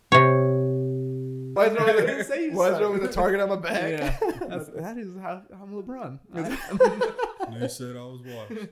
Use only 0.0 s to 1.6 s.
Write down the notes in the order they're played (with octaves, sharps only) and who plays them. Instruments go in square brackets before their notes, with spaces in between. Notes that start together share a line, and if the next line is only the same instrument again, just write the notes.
[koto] C3 C#5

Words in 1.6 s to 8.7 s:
Why is You know, I with didn't say you Why is with a target on my back? Yeah, that's, that is how I'm LeBron. I- They said I was washed.